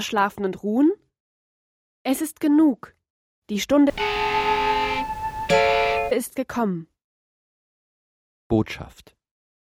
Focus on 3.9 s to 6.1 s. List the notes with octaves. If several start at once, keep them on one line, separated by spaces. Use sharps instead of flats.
C4 G#4 F#5 A5
A4 B4 C#5 D5 F5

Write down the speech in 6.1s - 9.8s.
ist gekommen. Botschaft